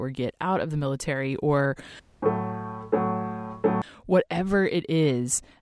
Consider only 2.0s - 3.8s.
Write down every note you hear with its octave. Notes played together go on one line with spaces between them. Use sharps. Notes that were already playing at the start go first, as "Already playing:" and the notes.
A2 F#3 A3
A2 F#3 A3
A2 F#3 A3